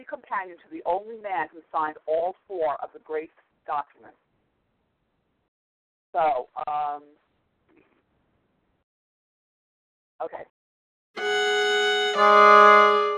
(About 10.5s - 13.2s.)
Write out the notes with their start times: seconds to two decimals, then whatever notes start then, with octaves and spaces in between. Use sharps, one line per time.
11.18 G#4 F#5
12.17 G#3 G#4 D5